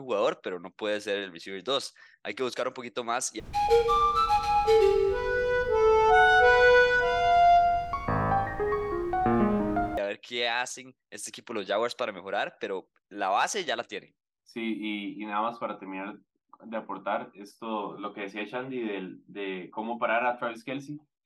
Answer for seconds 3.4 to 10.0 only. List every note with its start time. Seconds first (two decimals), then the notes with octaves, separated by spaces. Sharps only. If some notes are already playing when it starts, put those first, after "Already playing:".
3.54 G#5
3.70 A#4
3.88 D6
4.15 E6
4.28 G#5
4.43 G#5
4.66 A4
4.80 G4
5.11 B4
5.69 A4
6.11 F#5
6.41 B4
7.02 F5
7.93 C#6
8.08 G#1
8.31 G5
8.47 A#6
8.60 G#4
8.72 C#6
8.92 F4
9.13 F#5
9.26 A#2
9.40 G#3
9.60 D#4
9.76 F5